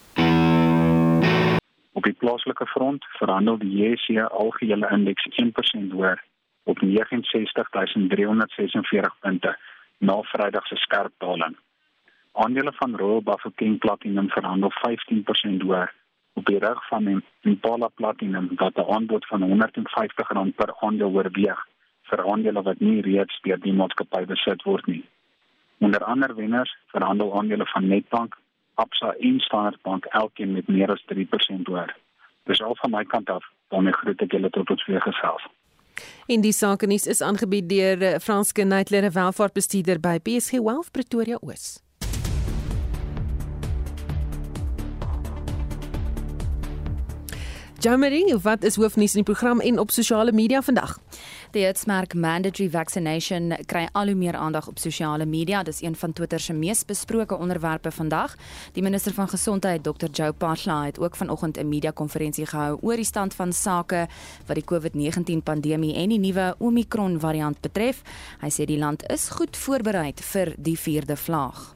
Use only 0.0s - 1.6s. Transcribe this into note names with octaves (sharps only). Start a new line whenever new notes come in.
E3 B3 E4
A2 E3 A3 F#4